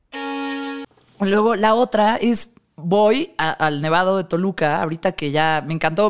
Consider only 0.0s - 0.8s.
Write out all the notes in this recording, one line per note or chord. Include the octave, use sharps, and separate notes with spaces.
C#4 A#4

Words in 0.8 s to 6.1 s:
Luego, la otra es, voy a- al Nevado de Toluca, ahorita que ya me encantó